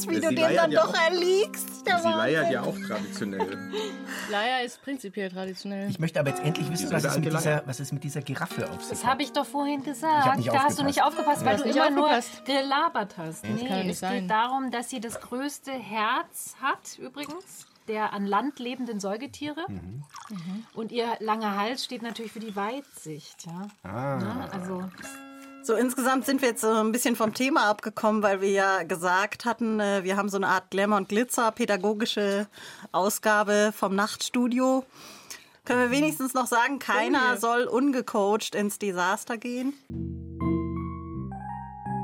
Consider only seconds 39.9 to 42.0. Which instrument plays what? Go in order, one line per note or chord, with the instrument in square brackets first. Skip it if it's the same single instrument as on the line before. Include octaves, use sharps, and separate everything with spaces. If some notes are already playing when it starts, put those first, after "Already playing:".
Already playing: [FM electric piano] E2 C3 F3 A#3 E4
E2 C3 F3 A#3 E4 C6
C#6
C2 C3 G3
G5
G#5
A#5
C3 G3 G#5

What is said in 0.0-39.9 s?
du leiert dann ja doch auch. erliegst. Der Sie leiert ja auch traditionell. Leier ist prinzipiell traditionell. Ich möchte aber jetzt endlich wissen, was es, mit dieser, was es mit dieser Giraffe auf sich Das hat. habe ich doch vorhin gesagt. da hast du aufgepasst. nicht aufgepasst, weil du immer nur aufgepasst. gelabert hast. kann ja Nee, nicht es sein. geht darum, dass sie das größte Herz hat, übrigens, der an Land lebenden Säugetiere. Mhm. Mhm. Und ihr langer Hals steht natürlich für die Weitsicht. Ja? Ah. Ne? Also, So, insgesamt sind wir jetzt so ein bisschen vom Thema abgekommen, weil wir ja gesagt hatten, äh, wir haben so eine Art Glamour und Glitzer pädagogische Ausgabe vom Nachtstudio. Können wir wenigstens noch sagen, keiner soll ungecoacht ins Desaster gehen?